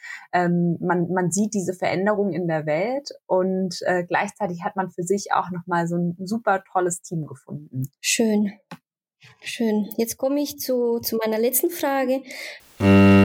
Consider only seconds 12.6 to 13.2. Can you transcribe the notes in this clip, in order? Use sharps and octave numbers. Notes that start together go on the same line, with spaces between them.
G2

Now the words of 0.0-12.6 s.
Ähm, man, man sieht diese Veränderung in der Welt und äh, gleichzeitig hat man für sich auch nochmal so ein super tolles Team gefunden. Schön. Schön. Jetzt komme ich zu, zu meiner letzten Frage.